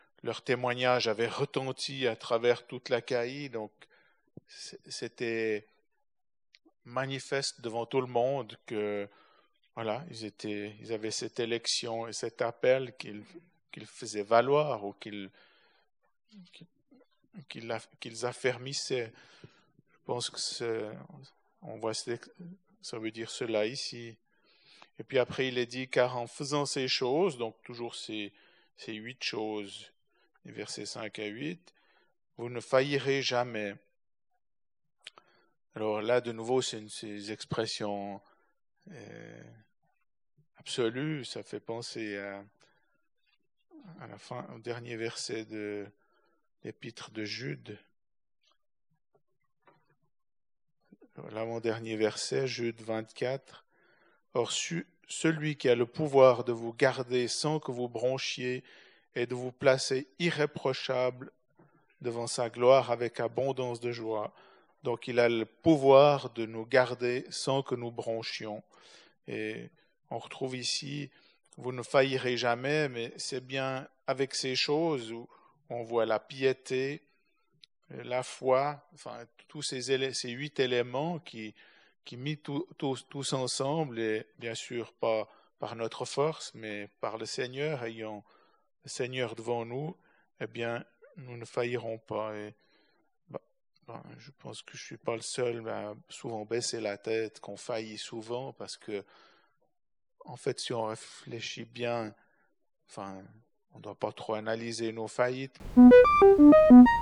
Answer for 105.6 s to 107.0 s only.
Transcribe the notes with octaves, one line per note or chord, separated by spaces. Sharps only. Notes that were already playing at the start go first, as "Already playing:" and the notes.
B3
B4
D6
G4
D4
D#5
B3
A#5